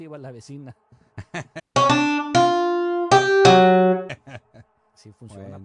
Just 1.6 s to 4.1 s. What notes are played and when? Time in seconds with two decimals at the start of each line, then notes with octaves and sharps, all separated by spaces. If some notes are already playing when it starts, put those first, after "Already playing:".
1.76 C#4
1.90 D4
2.35 F4
3.12 G4
3.45 F#3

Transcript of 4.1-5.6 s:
Sí, funciona, Bueno.